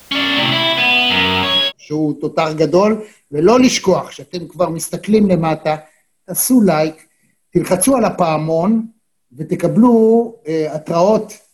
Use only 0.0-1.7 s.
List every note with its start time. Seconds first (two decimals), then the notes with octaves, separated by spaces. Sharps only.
0.12 C#4 D5
0.36 A2 C3
0.52 E4
0.78 B3
1.10 F#2
1.43 C#5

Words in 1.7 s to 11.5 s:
שהוא תותח גדול, ולא לשכוח, שאתם כבר מסתכלים למטה, תעשו לייק, תלחצו על הפעמון, ותקבלו אה, התראות